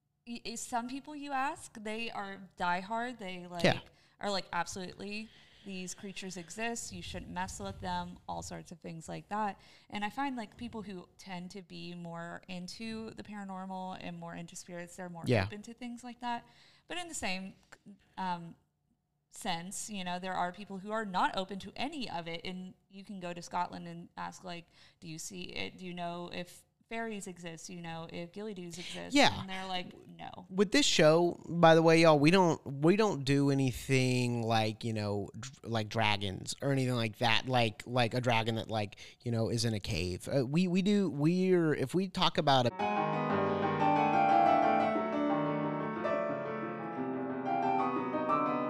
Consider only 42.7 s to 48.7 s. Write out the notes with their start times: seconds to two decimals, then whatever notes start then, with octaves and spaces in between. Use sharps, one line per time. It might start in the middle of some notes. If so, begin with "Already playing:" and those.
Already playing: F#3
42.79 G#3 F#5 G#5
42.96 D#3
43.13 B3
43.30 G2
43.46 G#3
43.62 D#3
43.80 D4 G5 A5
43.95 A3 F#5 G#5
44.13 F4 F5 G5
44.29 E3 F5 G5
44.46 D4 E5 F#5
44.62 A3 F5 G5
44.80 A3 E5 F#5
44.95 F#3
45.12 D4
45.29 D#3
45.45 A3
45.63 F#3
45.80 A3
45.96 F3
46.04 D5 E5
46.13 C#4
46.29 C#3
46.45 A3
46.62 F3
46.79 E3
46.96 C3
47.13 E2
47.30 E2
47.46 E3 F5 G5
47.62 C3 G5 A5
47.78 B3 C#6 D#6
47.96 F#3
48.13 D#4
48.29 D3 D6 E6
48.46 B3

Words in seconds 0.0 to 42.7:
y- some people you ask they are diehard. They like Yeah. are like absolutely these creatures exist. You shouldn't mess with them. All sorts of things like that. And I find like people who tend to be more into the paranormal and more into spirits, they're more Yeah. open to things like that. But in the same um, sense. You know, there are people who are not open to any of it, and you can go to Scotland and ask, like, do you see it? Do you know if fairies exist? You know if Ghillie Dhus exist? Yeah. and they're like, no. with this show by the way y'all we don't we don't do anything like you know dr- like dragons or anything like that like like a dragon that like you know is in a cave uh, we we do we're if we talk about a